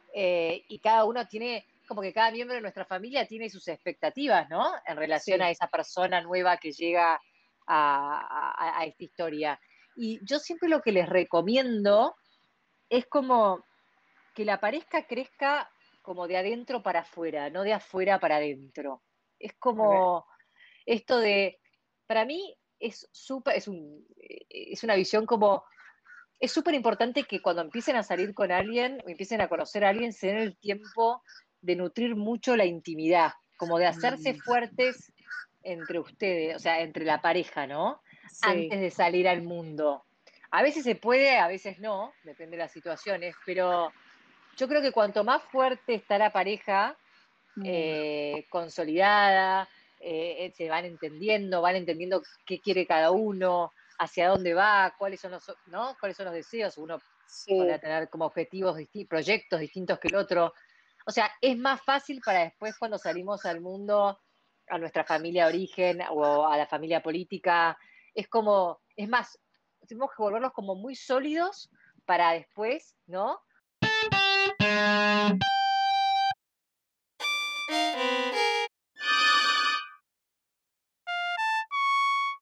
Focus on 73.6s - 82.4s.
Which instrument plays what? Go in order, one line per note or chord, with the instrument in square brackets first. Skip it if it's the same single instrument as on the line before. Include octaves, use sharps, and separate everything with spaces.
[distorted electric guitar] A4
G4
G#3
G5
[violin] D6
D#4 F5
B3 C4
G#4 A#4
[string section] D6 D#6 F#6 G6 A6
[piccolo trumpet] F5
A5
C#6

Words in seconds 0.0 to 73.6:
Eh, y cada uno tiene, como que cada miembro de nuestra familia tiene sus expectativas, ¿no? En relación a esa persona nueva que llega a, esta historia. Y yo siempre lo que les recomiendo es como que la pareja crezca como de adentro para afuera, no de afuera para adentro. Es como esto de, para mí es súper, es, un, es una visión como es súper importante que cuando empiecen a salir con alguien o empiecen a conocer a alguien, se den el tiempo de nutrir mucho la intimidad, como de hacerse mm. fuertes entre ustedes, o sea, entre la pareja, ¿no? Antes de salir al mundo. A veces se puede, a veces no, depende de las situaciones, pero yo creo que cuanto más fuerte está la pareja, mm. eh, consolidada, eh, se van entendiendo, van entendiendo qué quiere cada uno, hacia dónde va, cuáles son los, ¿no? cuáles son los deseos, uno puede tener como objetivos, proyectos distintos que el otro. O sea, es más fácil para después cuando salimos al mundo, a nuestra familia de origen o a la familia política, es como, es más, tenemos que volverlos como muy sólidos para después, ¿no?